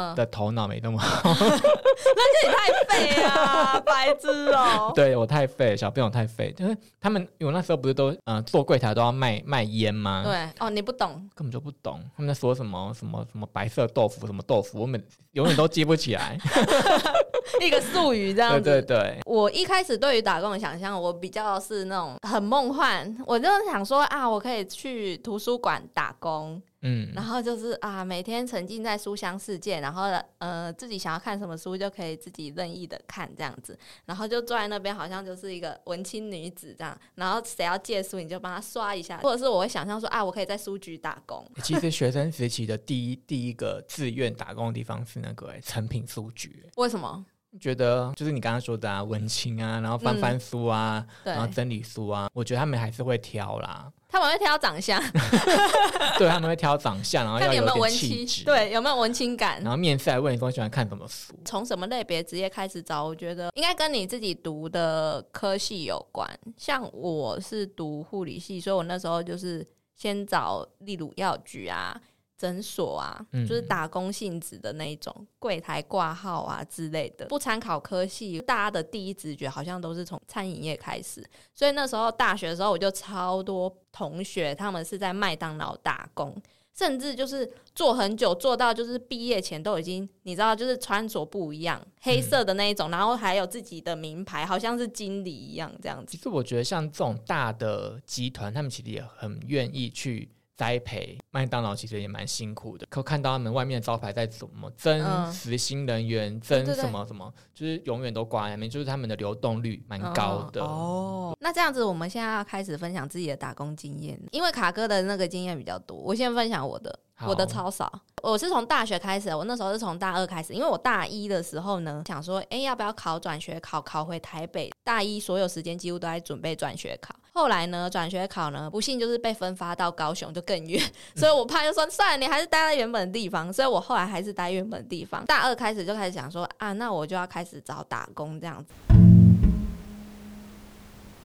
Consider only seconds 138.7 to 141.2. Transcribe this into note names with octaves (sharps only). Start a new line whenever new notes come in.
F2 A2
G#3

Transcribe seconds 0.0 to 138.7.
的头脑没那么好， 那是你太废啊，白痴哦！对我太废，小朋友太废，就是他们，因为那时候不是都嗯做柜台都要卖卖烟吗？对哦，你不懂，根本就不懂他们在说什么什么什么白色豆腐什么豆腐。我们永远都记不起来一个术语这样子。对对对，我一开始对于打工的想象，我比较是那种很梦幻，我就想说啊，我可以去图书馆打工。嗯，然后就是啊，每天沉浸在书香世界，然后呃，自己想要看什么书就可以自己任意的看这样子，然后就坐在那边，好像就是一个文青女子这样。然后谁要借书，你就帮他刷一下， 或者是我会想象说啊，我可以在书局打工。其实学生时期的第一第一个自愿打工的地方是那个成品书局。为什么？觉得就是你刚刚说的啊，文青啊，然后翻翻书啊，然后整理书啊，我觉得他们还是会挑啦。他们会挑长相，对，他们会挑长相，然后要有点气质，对，有没有文青感？然后面试还问你说喜欢看什么书，从什么类别职业开始找？我觉得应该跟你自己读的科系有关。像我是读护理系，所以我那时候就是先找例如药局啊。诊所啊，就是打工性质的那一种，柜台挂号啊之类的，不参考科系。大家的第一直觉好像都是从餐饮业开始，所以那时候大学的时候，我就超多同学他们是在麦当劳打工。甚至就是做很久，做到就是毕业前都已经，你知道，就是穿着不一样，黑色的那一种，然后还有自己的名牌，好像是经理一样这样子。其实我觉得像这种大的集团，他们其实也很愿意去。栽培麦当劳其实也蛮辛苦的，可看到他们外面的招牌在怎么增实薪人员，增什么什么，就是永远都挂在那边，就是他们的流动率蛮高的。哦，那这样子，我们现在要开始分享自己的打工经验，因为卡哥的那个经验比较多，我先分享我的。我的超少，我是从大学开始，我那时候是从大二开始，因为我大一的时候呢，想说，哎，要不要考转学考，考回台北？大一所有时间几乎都在准备转学考。后来呢，转学考呢，不幸就是被分发到高雄，就更远，所以我怕就说，算了，你还是待在原本的地方。所以我后来还是待原本的地方。大二开始就开始想说，啊，那我就要开始找打工这样子。